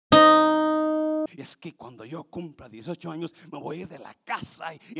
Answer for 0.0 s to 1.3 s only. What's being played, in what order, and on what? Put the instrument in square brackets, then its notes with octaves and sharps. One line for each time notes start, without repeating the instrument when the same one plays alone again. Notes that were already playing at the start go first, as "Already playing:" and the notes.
[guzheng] D#4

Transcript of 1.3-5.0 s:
Es que cuando yo cumpla 18 años me voy a ir de la casa y,